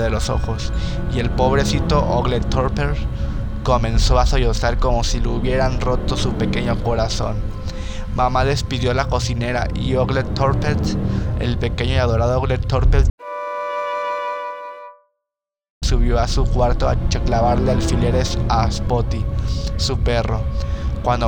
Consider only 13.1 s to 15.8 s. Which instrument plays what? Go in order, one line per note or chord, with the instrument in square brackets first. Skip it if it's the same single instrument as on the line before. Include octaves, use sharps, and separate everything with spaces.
[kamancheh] B4 D5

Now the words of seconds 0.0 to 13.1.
de los ojos, y el pobrecito Oglet Torpert comenzó a sollozar como si le hubieran roto su pequeño corazón. Mamá despidió a la cocinera y Oglet Torpet, el pequeño y adorado Oglet Torpet,